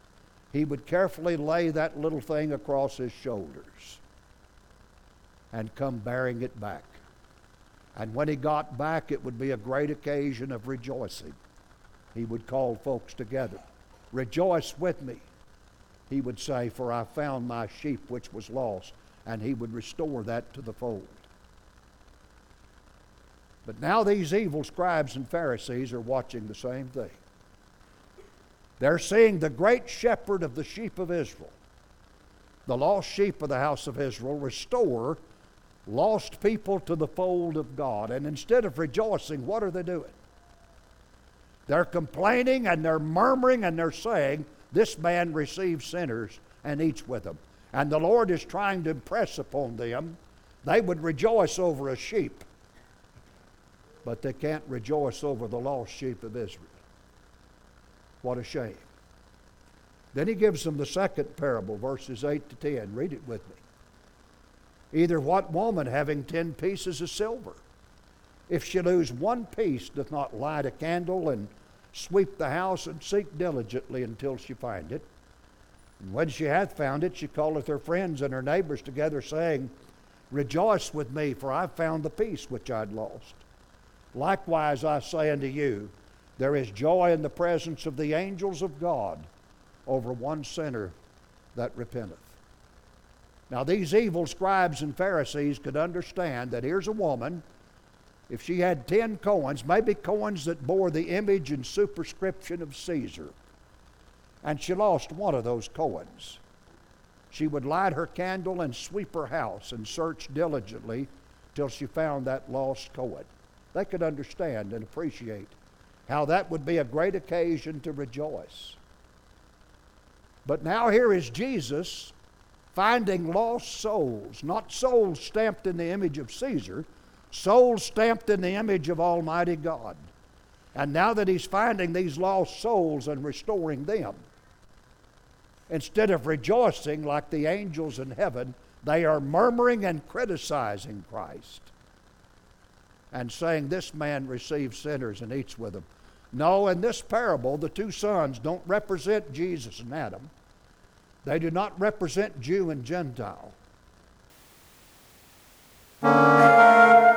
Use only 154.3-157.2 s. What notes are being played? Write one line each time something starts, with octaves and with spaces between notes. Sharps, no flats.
D3 A#3 C#4
F5
A3 A#4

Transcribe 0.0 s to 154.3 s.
he would carefully lay that little thing across his shoulders and come bearing it back. And when he got back, it would be a great occasion of rejoicing. He would call folks together. Rejoice with me, he would say, for I found my sheep which was lost. And he would restore that to the fold. But now these evil scribes and Pharisees are watching the same thing. They're seeing the great shepherd of the sheep of Israel, the lost sheep of the house of Israel, restore lost people to the fold of God. And instead of rejoicing, what are they doing? They're complaining and they're murmuring and they're saying, This man receives sinners and eats with them. And the Lord is trying to impress upon them they would rejoice over a sheep, but they can't rejoice over the lost sheep of Israel. What a shame. Then he gives them the second parable, verses 8 to 10. Read it with me. Either what woman having ten pieces of silver if she lose one piece, doth not light a candle and sweep the house and seek diligently until she find it. And when she hath found it, she calleth her friends and her neighbors together, saying, Rejoice with me, for I have found the piece which I had lost. Likewise I say unto you, there is joy in the presence of the angels of God over one sinner that repenteth. Now, these evil scribes and Pharisees could understand that here's a woman if she had 10 coins, maybe coins that bore the image and superscription of Caesar, and she lost one of those coins, she would light her candle and sweep her house and search diligently till she found that lost coin. They could understand and appreciate how that would be a great occasion to rejoice. But now here is Jesus finding lost souls, not souls stamped in the image of Caesar, souls stamped in the image of Almighty God. And now that he's finding these lost souls and restoring them, instead of rejoicing like the angels in heaven, they are murmuring and criticizing Christ and saying, This man receives sinners and eats with them. No, in this parable, the two sons don't represent Jesus and Adam. They do not represent Jew and Gentile.